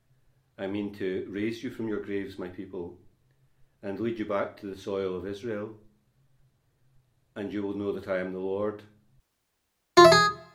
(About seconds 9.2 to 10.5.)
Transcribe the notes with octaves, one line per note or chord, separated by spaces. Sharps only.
F4
E5
G#4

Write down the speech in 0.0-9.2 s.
I mean to raise you from your graves, my people, and lead you back to the soil of Israel. And you will know that I am the Lord